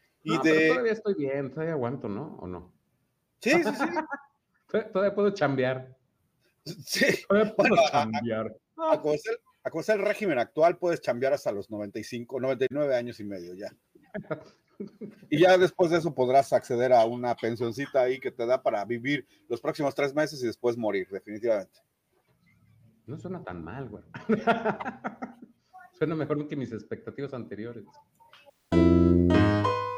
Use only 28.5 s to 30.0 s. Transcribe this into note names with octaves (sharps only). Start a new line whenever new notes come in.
F2 E4
G#2 D#4
B4 C6